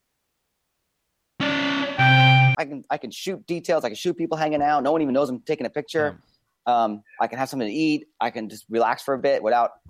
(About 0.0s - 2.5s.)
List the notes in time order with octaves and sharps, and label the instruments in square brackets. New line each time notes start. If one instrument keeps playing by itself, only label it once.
[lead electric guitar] C#4 D5
[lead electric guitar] C3 [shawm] G5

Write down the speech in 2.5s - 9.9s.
I can I can shoot details. I can shoot people hanging out. No one even knows I'm taking a picture. Um, I can have something to eat. I can just relax for a bit without